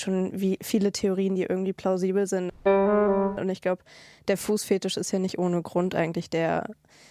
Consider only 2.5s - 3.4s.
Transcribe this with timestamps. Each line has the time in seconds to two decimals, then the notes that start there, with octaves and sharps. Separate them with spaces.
2.66 G3
2.87 G#3
3.08 G3